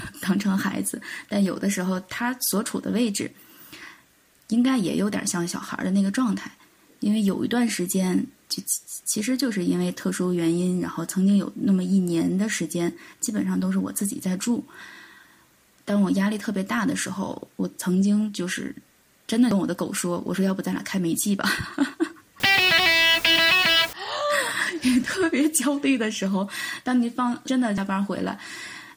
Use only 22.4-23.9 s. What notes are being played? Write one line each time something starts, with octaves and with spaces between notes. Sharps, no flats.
G4
F#4
E4
F#4
E4
E4
E4
F#4
E4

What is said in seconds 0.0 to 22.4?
当成孩子，但有的时候它所处的位置，应该也有点像小孩的那个状态。因为有一段时间，就其实就是因为特殊原因，然后曾经有那么一年的时间，基本上都是我自己在住。当我压力特别大的时候，我曾经就是真的跟我的狗说：“我说要不咱俩开煤气吧。”